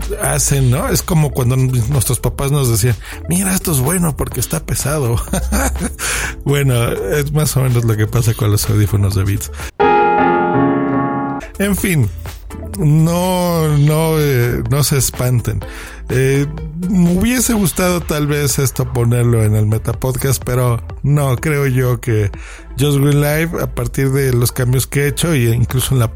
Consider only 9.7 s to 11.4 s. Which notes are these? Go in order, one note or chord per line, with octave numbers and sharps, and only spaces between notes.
F2 G#4 A#4
F2
C#3
C#3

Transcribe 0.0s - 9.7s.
hacen, ¿no? Es como cuando nuestros papás nos decían, mira, esto es bueno porque está pesado. bueno, es más o menos lo que pasa con los audífonos de bits.